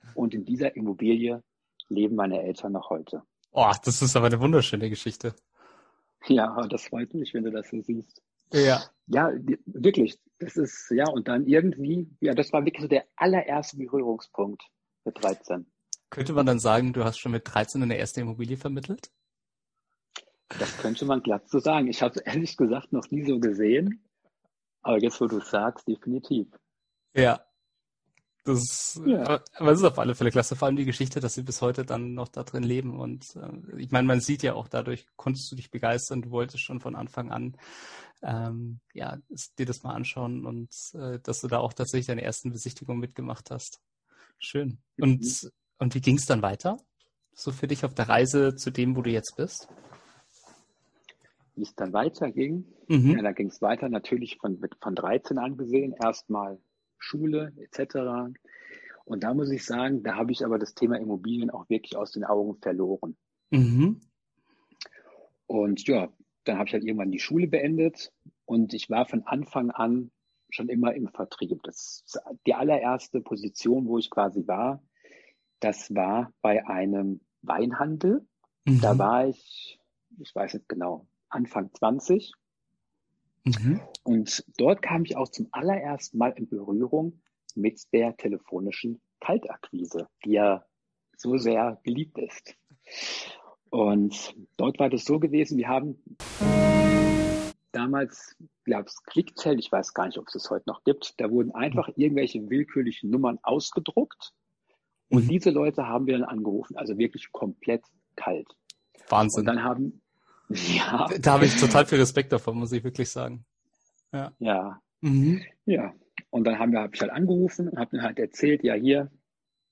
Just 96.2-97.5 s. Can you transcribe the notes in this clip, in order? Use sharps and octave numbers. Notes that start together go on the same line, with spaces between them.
F1 D3 G3 G#3 D#4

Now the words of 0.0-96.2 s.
Und in dieser Immobilie leben meine Eltern noch heute. Oh, das ist aber eine wunderschöne Geschichte. Ja, das freut mich, wenn du das so siehst. Ja. Ja, wirklich. Das ist, ja, und dann irgendwie, ja, das war wirklich so der allererste Berührungspunkt mit 13. Könnte man dann sagen, du hast schon mit 13 eine erste Immobilie vermittelt? Das könnte man glatt so sagen. Ich habe es ehrlich gesagt noch nie so gesehen. Aber jetzt, wo du es sagst, definitiv. Ja. Das, ja. aber es ist auf alle Fälle klasse, vor allem die Geschichte, dass sie bis heute dann noch da drin leben. Und äh, ich meine, man sieht ja auch dadurch, konntest du dich begeistern, du wolltest schon von Anfang an ähm, ja, dir das mal anschauen und äh, dass du da auch tatsächlich deine ersten Besichtigungen mitgemacht hast. Schön. Und, mhm. und wie ging es dann weiter? So für dich auf der Reise zu dem, wo du jetzt bist? Wie es dann weiterging? Mhm. Ja, da ging es weiter natürlich von, von 13 angesehen. Erstmal Schule etc. Und da muss ich sagen, da habe ich aber das Thema Immobilien auch wirklich aus den Augen verloren. Mhm. Und ja, dann habe ich halt irgendwann die Schule beendet und ich war von Anfang an schon immer im Vertrieb. Das die allererste Position, wo ich quasi war. Das war bei einem Weinhandel. Mhm. Da war ich, ich weiß nicht genau, Anfang 20 Mhm. Und dort kam ich auch zum allerersten Mal in Berührung mit der telefonischen Kaltakquise, die ja so sehr beliebt ist. Und dort war das so gewesen, wir haben